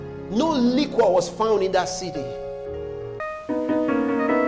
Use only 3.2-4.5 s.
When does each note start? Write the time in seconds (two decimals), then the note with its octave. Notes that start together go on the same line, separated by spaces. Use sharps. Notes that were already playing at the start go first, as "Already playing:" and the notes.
Already playing: D#5
3.49 B3 D#4
3.69 B3 D#4
3.88 A#3 C#4
4.08 A#3 C#4
4.19 D#5
4.29 B3 D#4 E5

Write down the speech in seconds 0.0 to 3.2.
no liquor was found in that city.